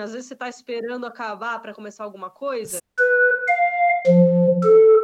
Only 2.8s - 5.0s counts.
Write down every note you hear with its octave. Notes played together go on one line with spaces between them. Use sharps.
B4
F5
F3
A4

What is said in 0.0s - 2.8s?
às vezes você tá esperando acabar pra começar alguma coisa.